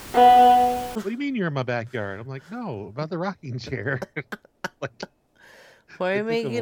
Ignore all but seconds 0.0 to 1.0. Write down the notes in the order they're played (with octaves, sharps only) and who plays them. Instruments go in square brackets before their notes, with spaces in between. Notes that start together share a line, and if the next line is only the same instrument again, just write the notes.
[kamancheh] B3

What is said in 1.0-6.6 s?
"What do you mean you're in my backyard?" I'm like, "No, about the rocking chair." Why It took him a making